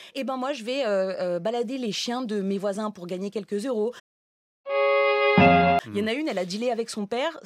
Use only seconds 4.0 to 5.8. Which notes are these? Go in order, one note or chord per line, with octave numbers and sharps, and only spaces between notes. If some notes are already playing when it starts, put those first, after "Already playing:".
G#4 C#5
F2 F5 E7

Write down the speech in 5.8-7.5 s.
Il y en a une, elle a dealé avec son père.